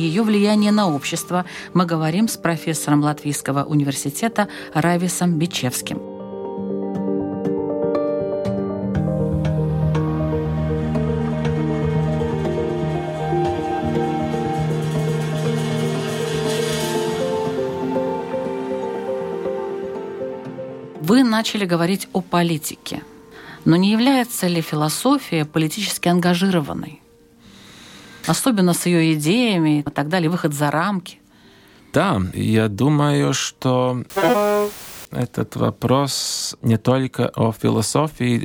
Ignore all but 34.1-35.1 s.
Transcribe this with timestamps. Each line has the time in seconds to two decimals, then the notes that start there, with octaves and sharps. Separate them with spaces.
34.16 G3
34.22 E3
34.28 B3
34.34 G#3